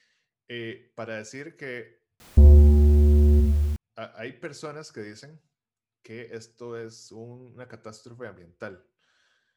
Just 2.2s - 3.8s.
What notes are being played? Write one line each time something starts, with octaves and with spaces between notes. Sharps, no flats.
D2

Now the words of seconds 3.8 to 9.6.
hay personas que dicen que esto es una catástrofe ambiental.